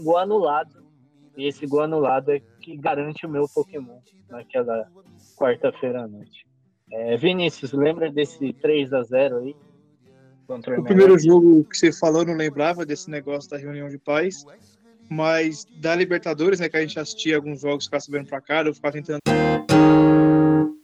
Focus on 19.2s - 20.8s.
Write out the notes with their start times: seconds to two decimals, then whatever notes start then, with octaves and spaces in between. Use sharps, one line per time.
19.26 D#2 C4 F4
19.69 F2 D#3 C#4 G#4 C#5